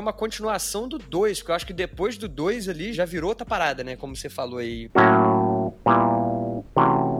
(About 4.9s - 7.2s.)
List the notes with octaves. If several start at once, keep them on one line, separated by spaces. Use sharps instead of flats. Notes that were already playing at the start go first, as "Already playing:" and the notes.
A2 F#3 A#3 C#4 F#4
A#2 G3 B3 E4
C3 E3 A3 C#4 F#4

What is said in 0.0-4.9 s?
uma continuação do 2, porque eu acho que depois do 2 ali já virou outra parada, né? Como você falou aí.